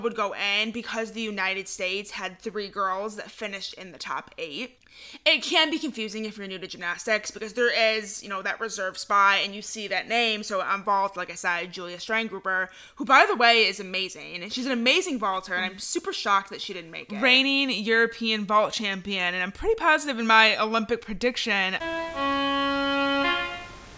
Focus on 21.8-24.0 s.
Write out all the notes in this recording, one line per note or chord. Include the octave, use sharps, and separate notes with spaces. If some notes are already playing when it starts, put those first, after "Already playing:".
Already playing: E4
C#4
F4